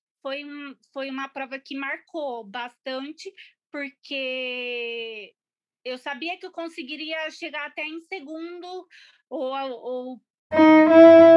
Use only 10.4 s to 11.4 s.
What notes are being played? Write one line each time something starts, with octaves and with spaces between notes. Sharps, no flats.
D#4
E4